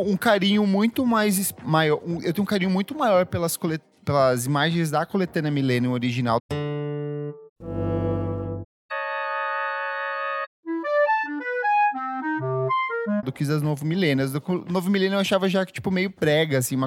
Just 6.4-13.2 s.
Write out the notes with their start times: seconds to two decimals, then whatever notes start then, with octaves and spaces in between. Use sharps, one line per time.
6.51 D3
7.63 G1 E3
8.90 C#5 D#5 A5 D#6 F#6
10.66 E4
10.84 D5
11.06 A5
11.25 D4
11.40 B4
11.63 G#5
11.94 C4
12.21 D#4
12.39 C3
12.70 C6
12.90 A#4
13.07 G#3